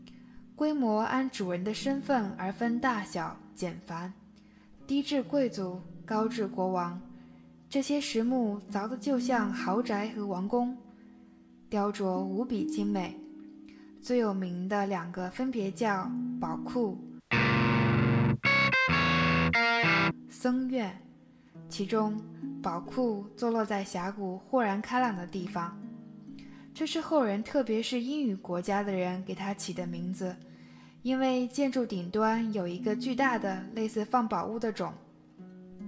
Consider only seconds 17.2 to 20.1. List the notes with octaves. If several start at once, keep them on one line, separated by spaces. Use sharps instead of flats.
C#2 A#2
C2 C#5
C5
E2 C#5
A#4 F5
E3 G3